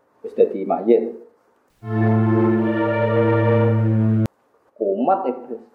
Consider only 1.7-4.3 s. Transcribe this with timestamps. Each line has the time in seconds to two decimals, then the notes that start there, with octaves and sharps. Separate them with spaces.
1.81 A2 F4 A4
2.18 F4 A4
2.54 A#4 D5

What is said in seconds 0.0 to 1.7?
Wis dadi mayit.